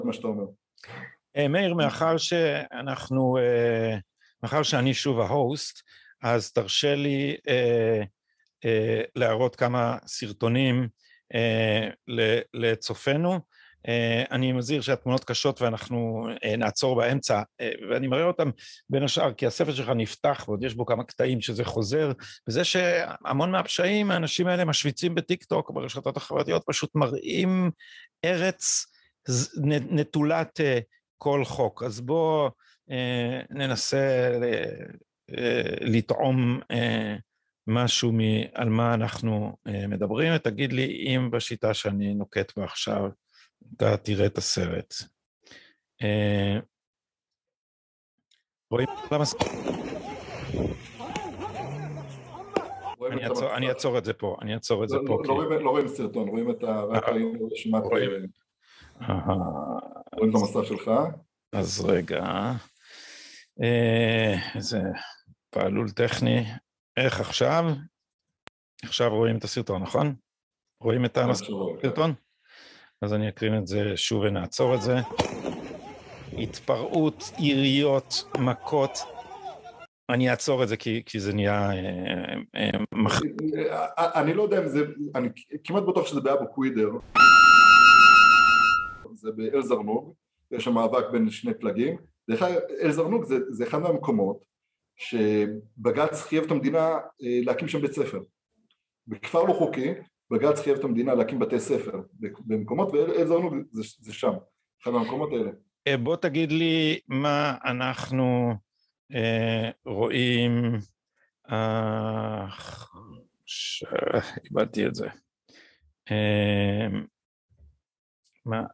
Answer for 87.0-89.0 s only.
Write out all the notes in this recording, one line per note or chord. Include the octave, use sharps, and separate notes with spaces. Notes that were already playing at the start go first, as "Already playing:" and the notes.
E6 F6